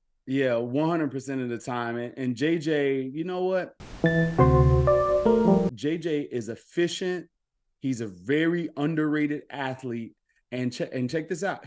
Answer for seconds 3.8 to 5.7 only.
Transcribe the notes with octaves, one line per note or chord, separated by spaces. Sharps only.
E3 A6
D2 C3 F#4 C5 C6
D5
A3 A#4
F3 G3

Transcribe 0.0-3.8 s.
Yeah, 100% of the time. And, and JJ, you know what?